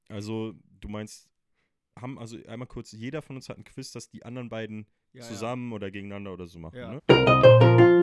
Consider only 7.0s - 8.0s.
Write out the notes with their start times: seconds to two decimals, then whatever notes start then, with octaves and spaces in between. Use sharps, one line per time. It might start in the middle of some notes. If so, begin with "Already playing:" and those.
7.10 C2 A#4
7.26 C2 D#5
7.43 A#2 C5
7.60 F3 A#4
7.78 F4